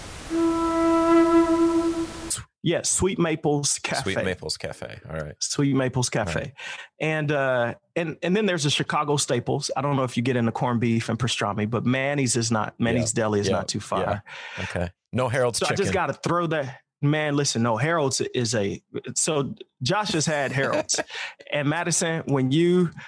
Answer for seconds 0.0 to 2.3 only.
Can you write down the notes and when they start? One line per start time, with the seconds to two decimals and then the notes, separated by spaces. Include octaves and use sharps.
0.30 E4